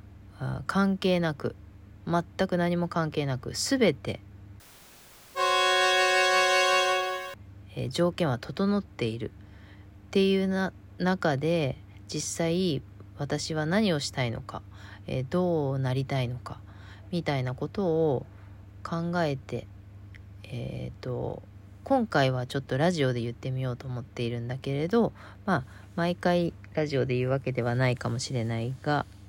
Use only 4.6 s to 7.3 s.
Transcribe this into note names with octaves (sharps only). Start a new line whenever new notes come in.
F#4 C5 C#5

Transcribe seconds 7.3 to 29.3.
えー条件は整っている。っていうな中で実際私は何をしたいのか、えーどうなりたいのかみたいなことを考えてえっ、と今回はちょっとラジオで言ってみようと思っているんだけれどまあ毎回ラジオで言うわけではないかもしれないが